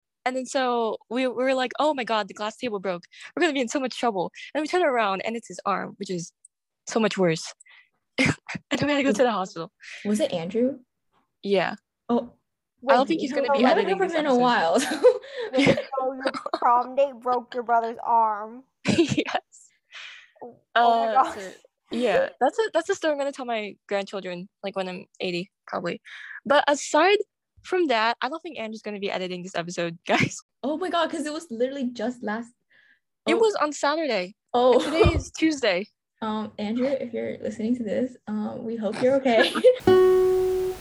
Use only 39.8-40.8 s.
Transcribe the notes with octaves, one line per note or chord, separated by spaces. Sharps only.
F#4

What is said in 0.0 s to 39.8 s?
And then so we, we were like, oh my God, the glass table broke. We're going to be in so much trouble. And we turn around and it's his arm, which is so much worse. and then we had to go to the hospital. Was it Andrew? Yeah. Oh, Wait, I don't think he's going to be editing this in a while. Wait, so your prom date broke your brother's arm. yes. Oh, oh my uh, gosh. So, yeah, that's a that's a story I'm gonna tell my grandchildren like when I'm 80 probably. But aside from that, I don't think Andrew's gonna be editing this episode, guys. Oh my god, because it was literally just last. Oh. It was on Saturday. Oh, and today is Tuesday. Um, Andrew, if you're listening to this, um, we hope you're okay.